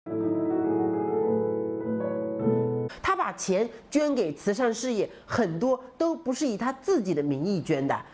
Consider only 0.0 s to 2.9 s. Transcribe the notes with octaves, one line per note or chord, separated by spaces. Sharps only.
A2 F#3 A3 E4
D#4
E4
E4
F#4
A2 F#3 A3 G#4
F#4
G#4
A4
A2 F#3 A3 B4
A2 F#3 A3 B4
C#5
B2 G#3 B3 A4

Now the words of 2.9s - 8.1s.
他把钱捐给慈善事业，很多都不是以他自己的名义捐的，